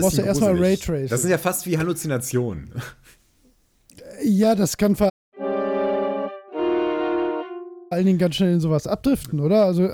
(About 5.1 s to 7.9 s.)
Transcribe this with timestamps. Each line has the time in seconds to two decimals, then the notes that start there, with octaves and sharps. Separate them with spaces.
5.39 G3 G#3 C#4 G4 D5
6.54 D#4 F4 F#4 A#4